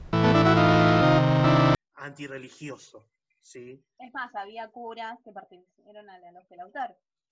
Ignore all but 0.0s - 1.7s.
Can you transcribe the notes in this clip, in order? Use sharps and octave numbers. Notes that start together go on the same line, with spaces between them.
A2 E3
A3 B3
D4 E4
E4 F#4
D#4 F4
C3 D#3
D4 E4